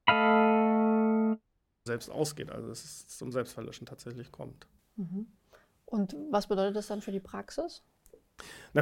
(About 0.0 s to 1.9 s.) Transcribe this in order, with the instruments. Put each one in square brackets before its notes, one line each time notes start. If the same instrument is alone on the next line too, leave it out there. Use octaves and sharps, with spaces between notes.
[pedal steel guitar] A3 A4 D#5 F5 B5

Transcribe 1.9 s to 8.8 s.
selbst ausgeht, also dass es zum Selbstverlöschen tatsächlich kommt. Mhm. Und was bedeutet das dann für die Praxis? Na,